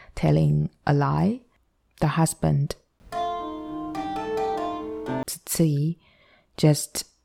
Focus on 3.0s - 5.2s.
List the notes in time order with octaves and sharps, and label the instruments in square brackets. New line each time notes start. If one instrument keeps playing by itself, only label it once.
[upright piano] A3 [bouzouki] F4
[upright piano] D#4
D#3
[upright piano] G2 [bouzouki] G4
[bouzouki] A4
[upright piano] A3
[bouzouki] G4
[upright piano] D#4
[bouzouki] F4
[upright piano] A3
[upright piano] C3 [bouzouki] D4